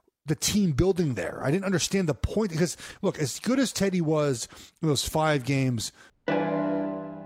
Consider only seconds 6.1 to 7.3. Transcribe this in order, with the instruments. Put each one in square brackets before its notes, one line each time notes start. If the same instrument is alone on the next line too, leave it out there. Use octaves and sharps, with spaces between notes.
[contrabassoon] G2 [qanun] E3 F4 [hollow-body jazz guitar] B4 D5 G#5